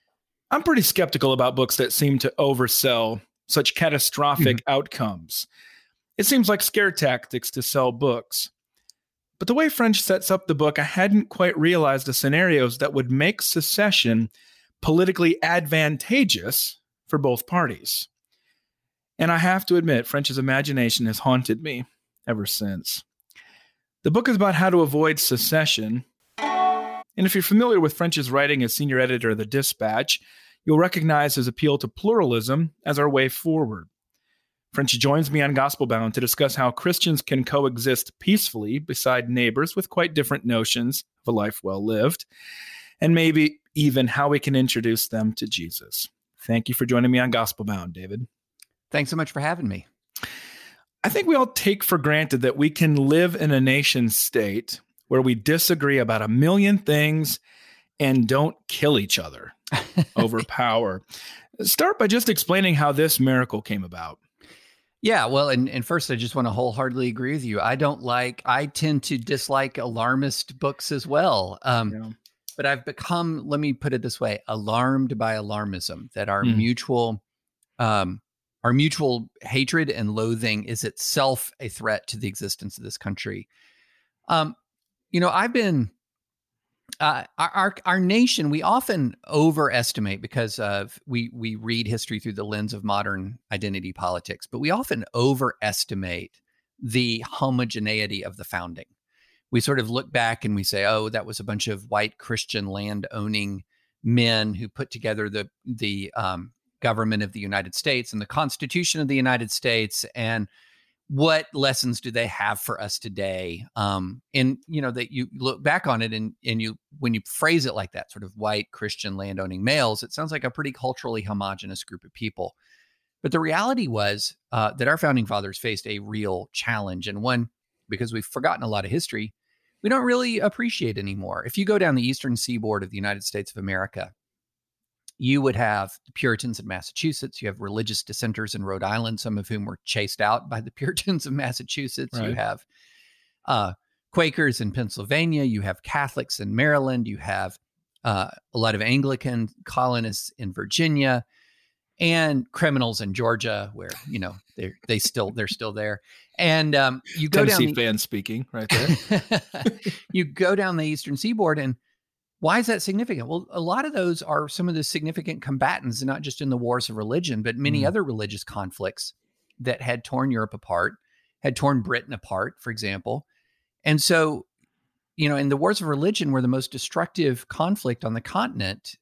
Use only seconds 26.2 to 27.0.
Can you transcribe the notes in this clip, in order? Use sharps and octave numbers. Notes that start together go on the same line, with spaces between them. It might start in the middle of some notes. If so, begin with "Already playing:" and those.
A3 D4 F#4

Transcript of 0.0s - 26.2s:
I'm pretty skeptical about books that seem to oversell such catastrophic mm-hmm. outcomes. It seems like scare tactics to sell books. But the way French sets up the book, I hadn't quite realized the scenarios that would make secession politically advantageous for both parties. And I have to admit, French's imagination has haunted me ever since. The book is about how to avoid secession,